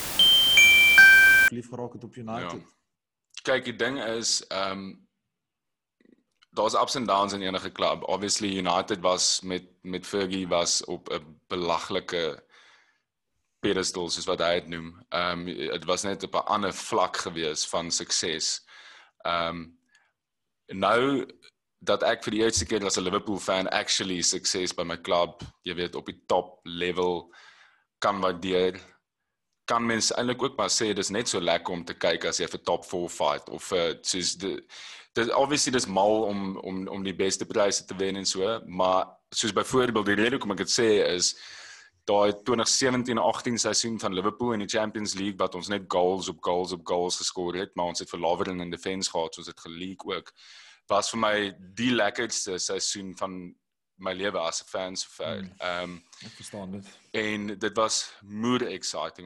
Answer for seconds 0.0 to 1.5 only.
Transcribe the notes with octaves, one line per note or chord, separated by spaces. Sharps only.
G7
D7
G6